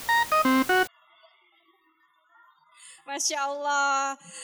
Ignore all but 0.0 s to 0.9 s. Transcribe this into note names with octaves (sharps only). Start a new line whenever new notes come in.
A#5
D#5
C4
F#4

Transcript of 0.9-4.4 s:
Masya Allah,